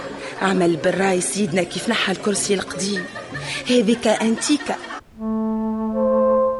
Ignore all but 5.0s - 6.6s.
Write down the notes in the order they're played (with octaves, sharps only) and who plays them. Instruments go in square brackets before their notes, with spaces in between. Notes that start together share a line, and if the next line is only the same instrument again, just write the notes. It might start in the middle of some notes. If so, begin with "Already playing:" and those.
[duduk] A3
[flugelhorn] C5